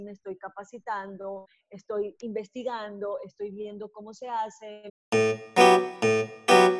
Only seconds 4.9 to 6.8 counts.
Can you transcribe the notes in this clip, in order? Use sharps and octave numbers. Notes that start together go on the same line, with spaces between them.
A2
F#3 B3 E4 G4
A2
F#3 B3 E4 G4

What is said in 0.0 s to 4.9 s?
me estoy capacitando, estoy investigando, estoy viendo cómo se hace.